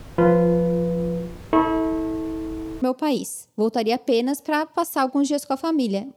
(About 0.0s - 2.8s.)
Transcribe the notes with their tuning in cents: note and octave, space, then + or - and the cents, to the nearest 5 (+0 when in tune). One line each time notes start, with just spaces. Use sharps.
F3 +0 F4 -20 B4 +0
E4 -35 A4 +0 C#6 -30